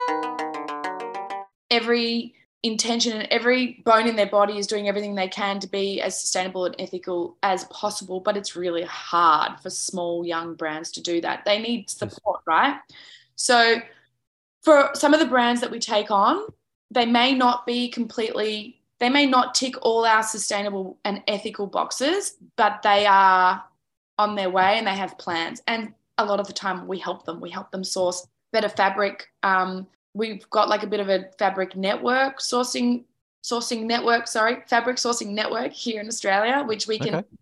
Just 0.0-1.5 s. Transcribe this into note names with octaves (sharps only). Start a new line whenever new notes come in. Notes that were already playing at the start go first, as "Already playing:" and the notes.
Already playing: B4
D#3
B3
D#3
D3
D3
F#3
A#3
G3
G3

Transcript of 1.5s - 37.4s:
every intention and every bone in their body is doing everything they can to be as sustainable and ethical as possible. But it's really hard for small, young brands to do that. They need support, right? So, for some of the brands that we take on, they may not be completely they may not tick all our sustainable and ethical boxes, but they are on their way and they have plans. And a lot of the time, we help them. We help them source better fabric. Um, we've got like a bit of a fabric network sourcing sourcing network, sorry, fabric sourcing network here in Australia, which we can, Okay.